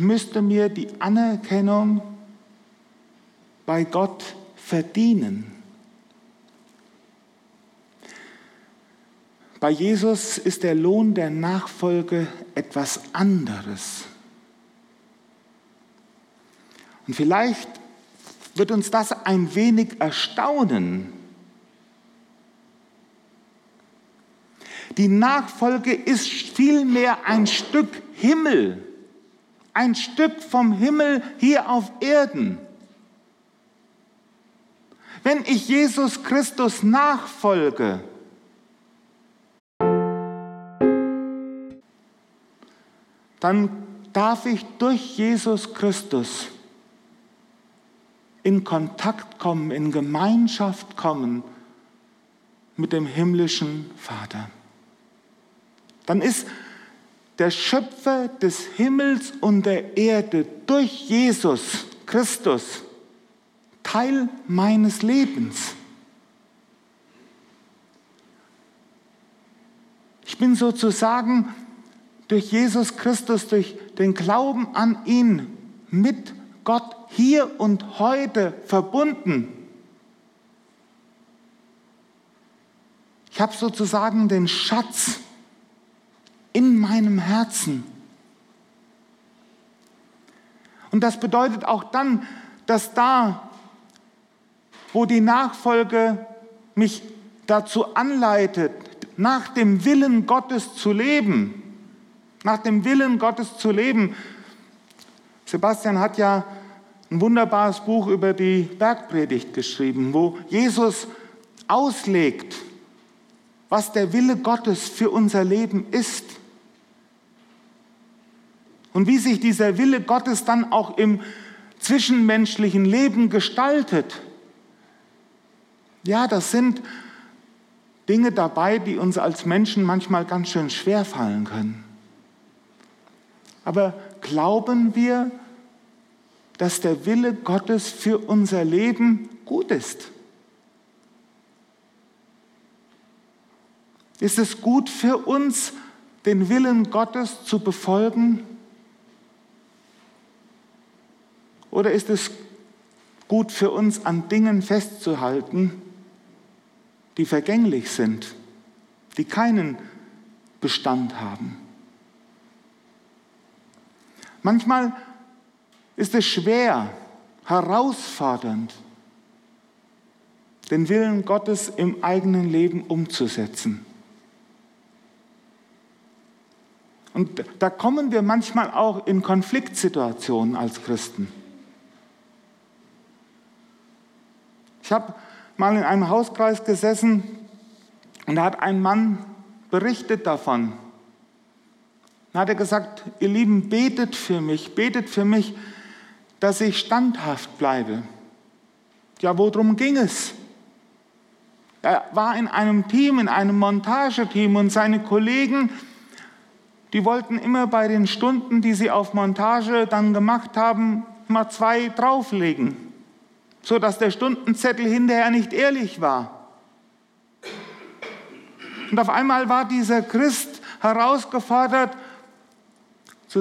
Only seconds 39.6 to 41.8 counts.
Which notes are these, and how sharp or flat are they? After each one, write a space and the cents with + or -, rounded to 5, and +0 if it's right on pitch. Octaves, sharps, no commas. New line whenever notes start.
F3 +25 A4 +0
C4 +20 G#4 +0